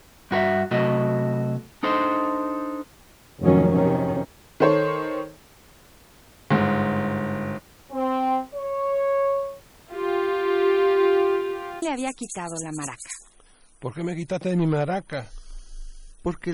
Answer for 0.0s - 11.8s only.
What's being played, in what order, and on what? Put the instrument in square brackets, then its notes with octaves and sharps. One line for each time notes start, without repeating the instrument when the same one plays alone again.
[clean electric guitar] G2 F#4 B4 E5
C3 F#3 A3 F#4 D#5
D4 D#4 A4 C5
[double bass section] F1 G#2 D#3 F3 F#3 C#4
F2 C3 D#3 C#4
[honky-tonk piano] D#3 A4 C5 C#5
[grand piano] G1 G#2
[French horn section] C4
C#5
[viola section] F4 G4